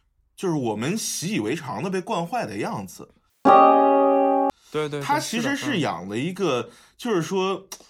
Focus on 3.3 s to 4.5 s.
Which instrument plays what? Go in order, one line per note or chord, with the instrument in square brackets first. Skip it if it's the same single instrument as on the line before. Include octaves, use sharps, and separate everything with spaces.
[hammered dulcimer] C#4 G4 D#5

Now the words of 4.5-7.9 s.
对对，他其实是嗯养了一个，就是说，